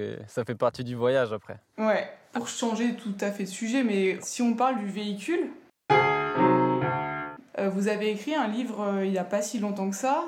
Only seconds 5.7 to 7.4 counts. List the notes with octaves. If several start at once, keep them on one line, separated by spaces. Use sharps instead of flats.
D2 G#4 G#5
C3 D#3 F#3
D2